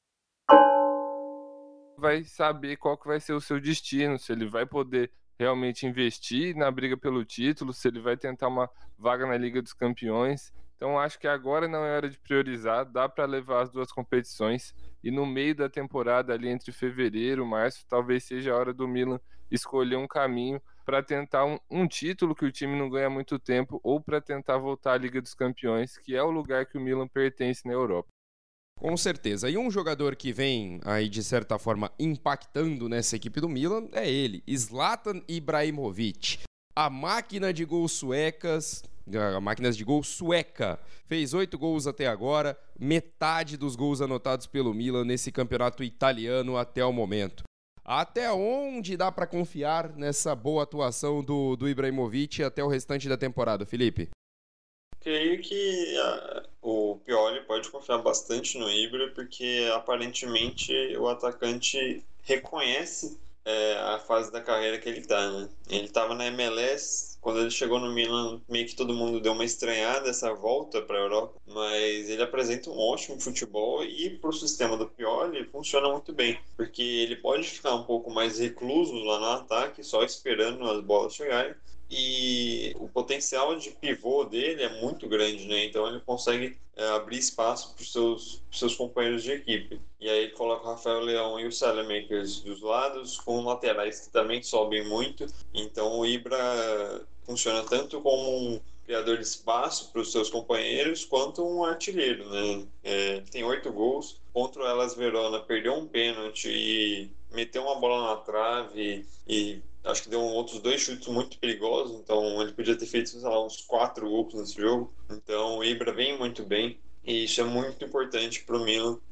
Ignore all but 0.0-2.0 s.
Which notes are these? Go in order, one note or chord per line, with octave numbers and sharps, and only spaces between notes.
D4 B4 C#5 A5 C6 E6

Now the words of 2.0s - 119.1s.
vai saber qual que vai ser o seu destino, se ele vai poder realmente investir na briga pelo título, se ele vai tentar uma vaga na Liga dos Campeões. Então acho que agora não é hora de priorizar, dá para levar as duas competições e no meio da temporada ali entre fevereiro e março, talvez seja a hora do Milan escolher um caminho para tentar um, um, título que o time não ganha há muito tempo ou para tentar voltar à Liga dos Campeões, que é o lugar que o Milan pertence na Europa. Com certeza. E um jogador que vem aí de certa forma impactando nessa equipe do Milan é ele, Zlatan Ibrahimovic. A máquina de gols suecas, a máquina de gol sueca, fez oito gols até agora, metade dos gols anotados pelo Milan nesse campeonato italiano até o momento. Até onde dá para confiar nessa boa atuação do, do Ibrahimovic até o restante da temporada, Felipe? Creio que a, o Pioli pode confiar bastante no Ibra, porque aparentemente o atacante reconhece é, a fase da carreira que ele tá, né? Ele estava na MLS, quando ele chegou no Milan, meio que todo mundo deu uma estranhada essa volta para a Europa, mas ele apresenta um ótimo futebol e para o sistema do Pioli funciona muito bem, porque ele pode ficar um pouco mais recluso lá no ataque, só esperando as bolas chegarem, e o potencial de pivô dele é muito grande, né? Então ele consegue é, abrir espaço para os seus, seus companheiros de equipe. E aí ele coloca o Rafael Leão e o Salamakers dos lados, com laterais que também sobem muito. Então o Ibra funciona tanto como um criador de espaço para os seus companheiros, quanto um artilheiro, né? É, tem oito gols. Contra o Elas Verona, perdeu um pênalti e meteu uma bola na trave e acho que deu outros dois chutes muito perigosos, então ele podia ter feito, sei lá, uns quatro gols nesse jogo. Então o Ibra vem muito bem e isso é muito importante para o Milan.